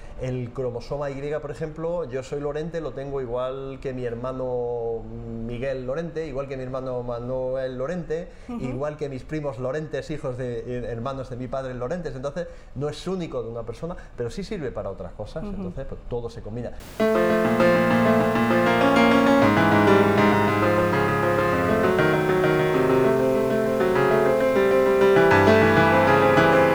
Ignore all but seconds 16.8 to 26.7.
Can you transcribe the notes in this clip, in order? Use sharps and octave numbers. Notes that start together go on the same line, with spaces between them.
A3
F3
A3
A#2
F3
A#2
A#2
A3
A#2
A#2
F3
A#3
C#4
A#3
C#4
C#4
G#2
E3
G#2
G3
G3
G#2
G#2
G#2
F3
F3
C#3
C#3
F3
F3
F2
A3
F#3
D#3
D#3
F#3
D#3
D#3
C3
C3
A3
C4
A3
A3
C4
F#3
C#3
A3
C4
C4
G3
C4
G3
G3
E3
G2
A3
E3
E3
C4
C#3
C4
E3
C4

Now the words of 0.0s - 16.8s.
El cromosoma Y, por ejemplo, yo soy Lorente, lo tengo igual que mi hermano Miguel Lorente, igual que mi hermano Manuel Lorente, igual que mis primos Lorentes, hijos de eh, hermanos de mi padre Lorentes. Entonces, no es único de una persona, pero sí sirve para otras cosas. Entonces, pues, todo se combina.